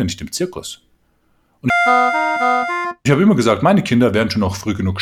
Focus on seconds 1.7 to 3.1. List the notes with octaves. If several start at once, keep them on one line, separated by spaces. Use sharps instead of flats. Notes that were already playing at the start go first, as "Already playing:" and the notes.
Already playing: F5
B3
D#4
B3
F4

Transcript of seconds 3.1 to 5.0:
ich habe immer gesagt, meine Kinder werden schon noch früh genug